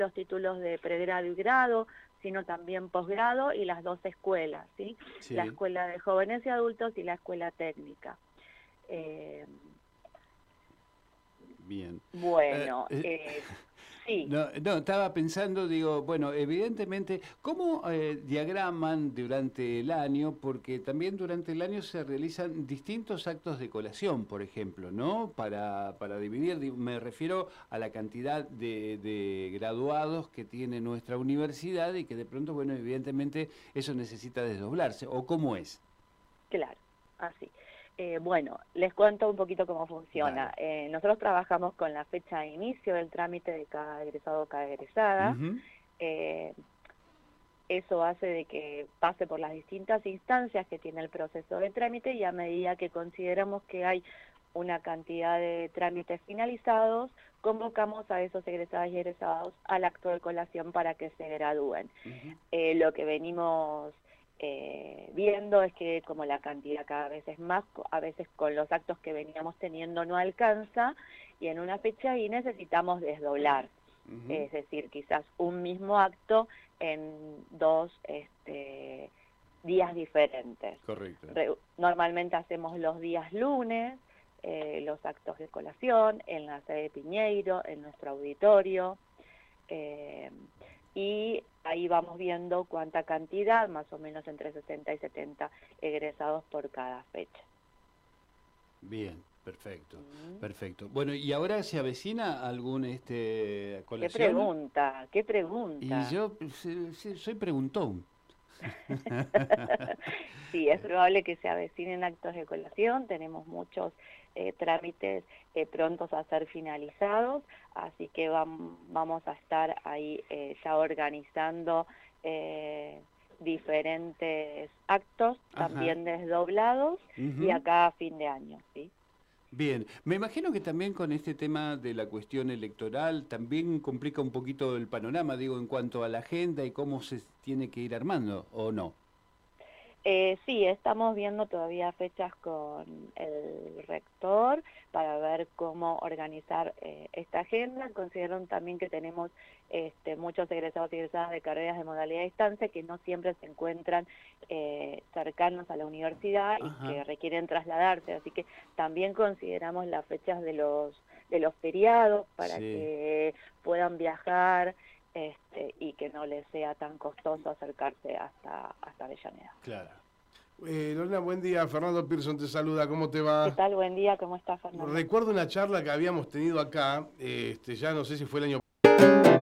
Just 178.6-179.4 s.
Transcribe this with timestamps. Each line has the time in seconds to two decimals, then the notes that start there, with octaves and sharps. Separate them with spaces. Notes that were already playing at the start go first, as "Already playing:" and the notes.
178.84 D4 G#4 A#4
178.98 G3 G#3 C#4 G#4
179.24 C3 E3 A3 D4 F4 G4